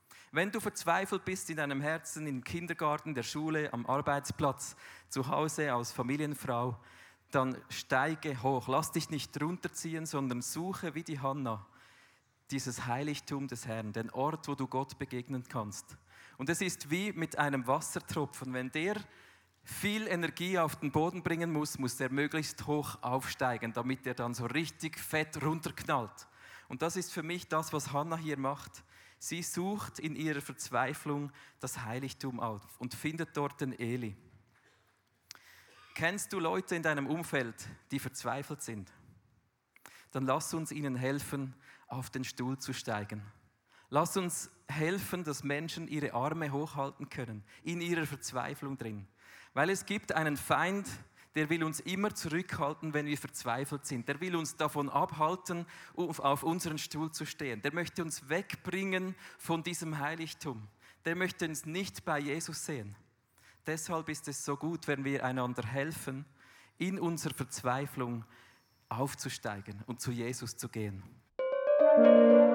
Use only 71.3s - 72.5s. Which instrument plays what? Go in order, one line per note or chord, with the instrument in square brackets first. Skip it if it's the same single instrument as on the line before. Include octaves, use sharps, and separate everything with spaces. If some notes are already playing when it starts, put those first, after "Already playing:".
[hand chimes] C5
C#5
D5
[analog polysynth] D4 [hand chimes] C#5 D#5
[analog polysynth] A#3
[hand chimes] C5 D5
[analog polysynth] A#3
[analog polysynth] D4 [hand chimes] B4 C#5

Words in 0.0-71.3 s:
Wenn du verzweifelt bist in deinem Herzen, im Kindergarten, der Schule, am Arbeitsplatz, zu Hause als Familienfrau, dann steige hoch. Lass dich nicht runterziehen, sondern suche wie die Hanna dieses Heiligtum des Herrn, den Ort, wo du Gott begegnen kannst. Und es ist wie mit einem Wassertropfen. Wenn der viel Energie auf den Boden bringen muss, muss er möglichst hoch aufsteigen, damit er dann so richtig fett runterknallt. Und das ist für mich das, was Hannah hier macht. Sie sucht in ihrer Verzweiflung das Heiligtum auf und findet dort den Eli. Kennst du Leute in deinem Umfeld, die verzweifelt sind? Dann lass uns ihnen helfen, auf den Stuhl zu steigen. Lass uns helfen, dass Menschen ihre Arme hochhalten können, in ihrer Verzweiflung drin. Weil es gibt einen Feind, der will uns immer zurückhalten, wenn wir verzweifelt sind. Der will uns davon abhalten, auf unseren Stuhl zu stehen. Der möchte uns wegbringen von diesem Heiligtum. Der möchte uns nicht bei Jesus sehen. Deshalb ist es so gut, wenn wir einander helfen, in unserer Verzweiflung aufzusteigen und zu Jesus zu gehen.